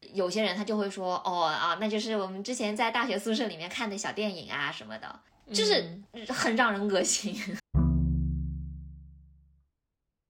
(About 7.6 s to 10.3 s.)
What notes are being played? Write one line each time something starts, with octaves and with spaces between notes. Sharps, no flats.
C#2 E3 B3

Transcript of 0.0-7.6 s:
有些人他就会说，哦啊，那就是我们之前在大学宿舍里面看的小电影啊什么的，就是很让人恶心，